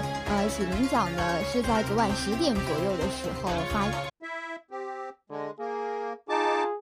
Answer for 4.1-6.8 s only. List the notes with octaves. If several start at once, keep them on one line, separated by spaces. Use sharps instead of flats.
E4 E5
C4 G4
D3 G#3
A#3 G#4
D#4 F4 G#4 A5 D6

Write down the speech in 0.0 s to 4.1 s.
呃喜林讲的是在昨晚十点左右的时候发